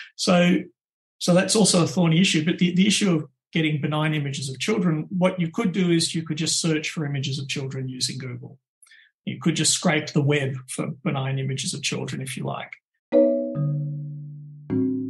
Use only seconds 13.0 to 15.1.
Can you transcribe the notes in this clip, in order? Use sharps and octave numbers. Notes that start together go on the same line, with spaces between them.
B3 D#4 B4 C#5 E5
D3 G3
A2 E3 G3 C4 D4 F#4